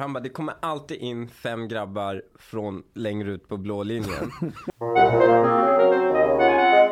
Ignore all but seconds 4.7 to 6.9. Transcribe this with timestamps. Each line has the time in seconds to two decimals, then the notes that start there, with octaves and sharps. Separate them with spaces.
4.80 A#2
4.95 C2 F#5
5.11 A#2
5.19 C5
5.27 A#3
5.43 C4 G#4
5.49 F4
5.55 F#4
5.59 C#3
5.66 G#4
5.75 F#3 A#4
5.90 C4 C5
6.06 D#2
6.14 D#5
6.23 C#3
6.38 F4 F#5
6.48 G#5
6.54 C4 F#5
6.70 G#3